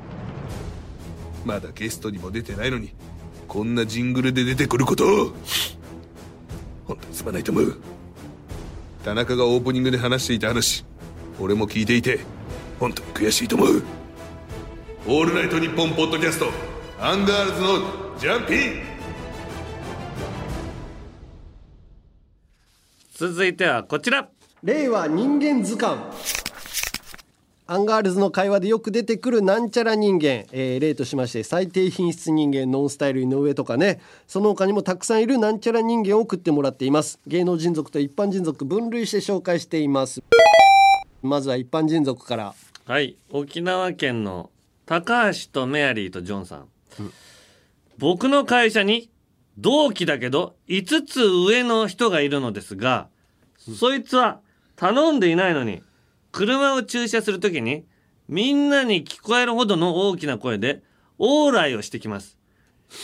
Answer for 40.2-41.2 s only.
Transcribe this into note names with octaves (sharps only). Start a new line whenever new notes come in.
A#4
E5
G#5
E5
G5